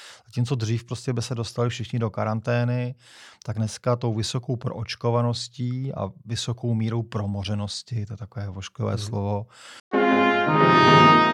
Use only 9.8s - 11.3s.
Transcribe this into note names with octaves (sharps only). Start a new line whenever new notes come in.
G#3 C4 F4
G#3 C4
D#3 D#4
G#3
C3 F3
C3 F3
D#3 G#3
F3 A#3